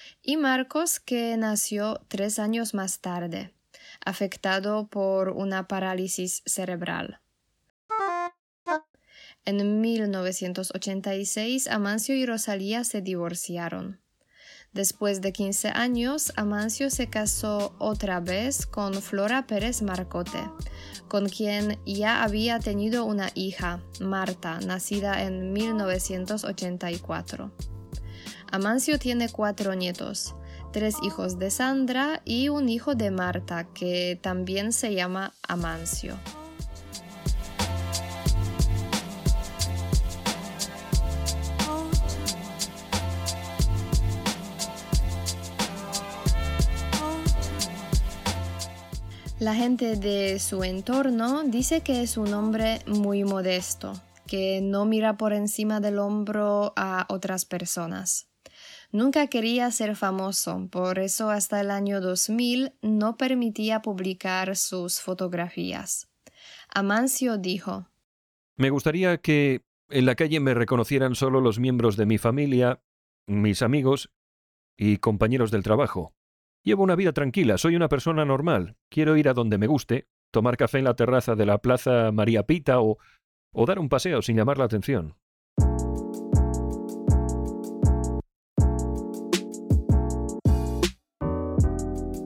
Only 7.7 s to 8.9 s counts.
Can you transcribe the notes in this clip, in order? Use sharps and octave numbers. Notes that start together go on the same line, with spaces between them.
A4
G4
F4
F4
D#4